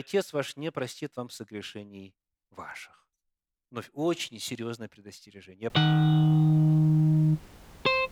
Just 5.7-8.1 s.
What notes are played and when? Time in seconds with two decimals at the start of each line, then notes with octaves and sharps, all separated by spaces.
5.76 D#3 F#5
7.86 C5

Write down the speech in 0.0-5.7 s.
Отец ваш не простит вам согрешений ваших. Вновь очень серьезное предостережение. Я